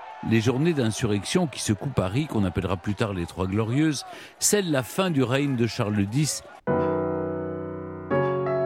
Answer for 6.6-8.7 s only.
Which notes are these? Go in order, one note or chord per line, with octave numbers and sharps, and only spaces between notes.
F#2 D#3 F#3 B4
C#3 F#3 C#4 C#5
E5